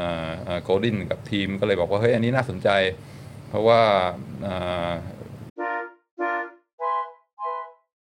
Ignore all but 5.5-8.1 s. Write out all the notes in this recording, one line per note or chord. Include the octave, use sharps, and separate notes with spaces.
D4 F4 A#4
D4 F4 A#4
B4 E5 G#5 C6
B4 E5 G#5 C6